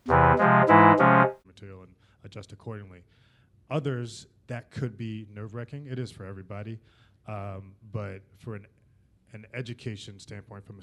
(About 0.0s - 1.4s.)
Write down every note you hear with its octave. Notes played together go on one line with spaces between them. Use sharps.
E2 C3 E3
C3 F3 G#3
G#2 E3 G#3 E4
C3 F3 G#3 C#4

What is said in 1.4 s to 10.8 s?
material and adjust accordingly. Others that could be nerve wracking. It is for everybody, um, but for an an education standpoint from a